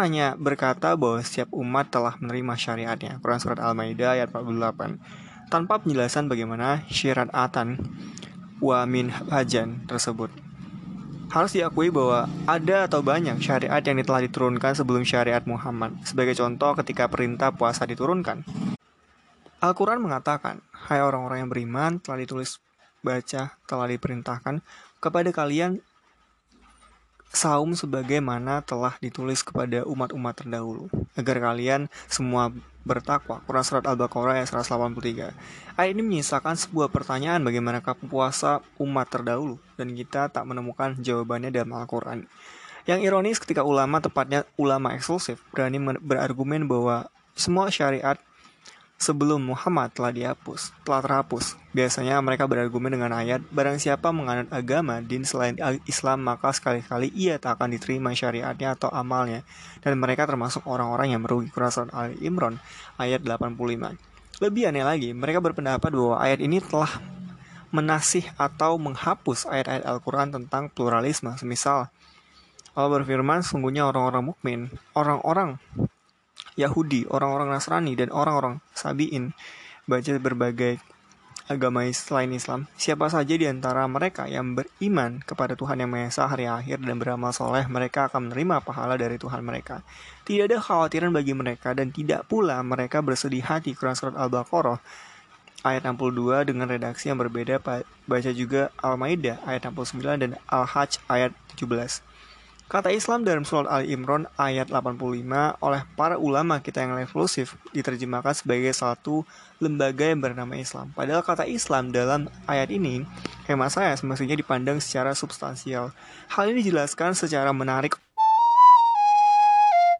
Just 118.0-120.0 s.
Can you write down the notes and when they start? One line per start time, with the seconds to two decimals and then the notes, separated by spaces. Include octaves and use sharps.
118.18 A5
118.38 A#5
118.56 B5
118.76 A#5
118.95 G#5
119.72 F5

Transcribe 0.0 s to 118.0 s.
hanya berkata bahwa setiap umat telah menerima syariatnya. Quran Surat Al-Maidah ayat 48. Tanpa penjelasan bagaimana syariatan wa min hajan tersebut. Harus diakui bahwa ada atau banyak syariat yang telah diturunkan sebelum syariat Muhammad. Sebagai contoh ketika perintah puasa diturunkan. Al-Quran mengatakan, Hai orang-orang yang beriman, telah ditulis baca, telah diperintahkan kepada kalian saum sebagaimana telah ditulis kepada umat-umat terdahulu, agar kalian semua bertakwa. Quran Surat Al-Baqarah ayat 183. Ayat ini menyisakan sebuah pertanyaan bagaimanakah puasa umat terdahulu, dan kita tak menemukan jawabannya dalam Al-Quran. Yang ironis ketika ulama, tepatnya ulama eksklusif, berani berargumen bahwa semua syariat sebelum Muhammad telah dihapus, telah terhapus. Biasanya mereka berargumen dengan ayat, barang siapa menganut agama din selain Islam maka sekali-kali ia tak akan diterima syariatnya atau amalnya. Dan mereka termasuk orang-orang yang merugi. Quran Surat Ali Imran ayat 85. Lebih aneh lagi, mereka berpendapat bahwa ayat ini telah menasih atau menghapus ayat-ayat Al-Quran tentang pluralisme. Semisal, Allah berfirman, sungguhnya orang-orang mukmin, orang-orang Yahudi, orang-orang Nasrani, dan orang-orang Sabiin baca berbagai agama selain Islam. Siapa saja di antara mereka yang beriman kepada Tuhan Yang Maha Esa hari akhir dan beramal soleh, mereka akan menerima pahala dari Tuhan mereka. Tidak ada khawatiran bagi mereka dan tidak pula mereka bersedih hati. Quran Surat Al-Baqarah ayat 62 dengan redaksi yang berbeda baca juga Al-Maidah ayat 69 dan Al-Hajj ayat 17. Kata Islam dalam surat Ali Imran ayat 85 oleh para ulama kita yang revolusif diterjemahkan sebagai satu lembaga yang bernama Islam. Padahal kata Islam dalam ayat ini, hemat saya semestinya dipandang secara substansial. Hal ini dijelaskan secara menarik